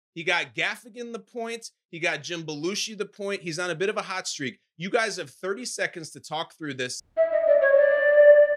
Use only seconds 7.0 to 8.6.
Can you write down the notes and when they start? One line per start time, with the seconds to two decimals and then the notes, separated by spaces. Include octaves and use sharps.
7.17 E5
7.32 D#5
7.47 D5
7.62 C#5
7.77 D5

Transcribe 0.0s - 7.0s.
He got Gaffigan the point. He got Jim Belushi the point. He's on a bit of a hot streak. You guys have 30 seconds to talk through this.